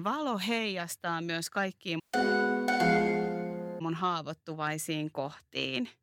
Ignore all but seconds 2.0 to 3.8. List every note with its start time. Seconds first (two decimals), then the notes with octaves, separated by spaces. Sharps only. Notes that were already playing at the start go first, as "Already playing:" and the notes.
2.13 G#3 B3 F#4 F#5
2.68 F#5
2.80 F3 G#3 F5